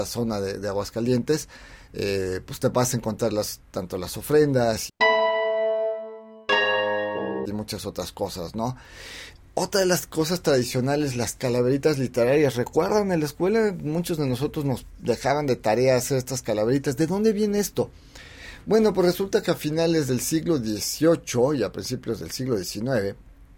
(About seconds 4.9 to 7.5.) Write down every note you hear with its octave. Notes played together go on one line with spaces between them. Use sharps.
A3 B5
G#2 C#5 A#5
C2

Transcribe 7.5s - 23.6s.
y muchas otras cosas, ¿no? Otra de las cosas tradicionales, las calaveritas literarias. ¿Recuerdan en la escuela? Muchos de nosotros nos dejaban de tarea hacer estas calaveritas. ¿De dónde viene esto? Bueno, pues resulta que a finales del siglo XVIII y a principios del siglo XIX,